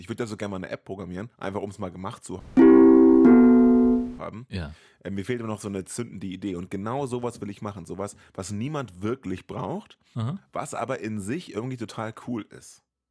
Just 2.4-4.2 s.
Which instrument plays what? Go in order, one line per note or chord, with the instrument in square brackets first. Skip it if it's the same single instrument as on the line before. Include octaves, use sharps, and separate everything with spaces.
[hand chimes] C4 E4 G4
B3 F#4 A4